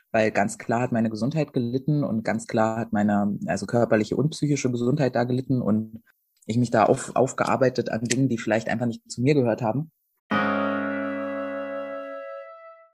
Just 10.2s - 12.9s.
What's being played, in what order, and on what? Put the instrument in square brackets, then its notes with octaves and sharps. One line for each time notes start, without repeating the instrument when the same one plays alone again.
[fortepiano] G#2 [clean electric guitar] C#4 A#4 D#5 [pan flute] C#5 [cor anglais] E5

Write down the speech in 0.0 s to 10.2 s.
Weil ganz klar hat meine Gesundheit gelitten und ganz klar hat meine, also körperliche und psychische Gesundheit da gelitten und ich mich da auf, aufgearbeitet an Dingen, die vielleicht einfach nicht zu mir gehört haben.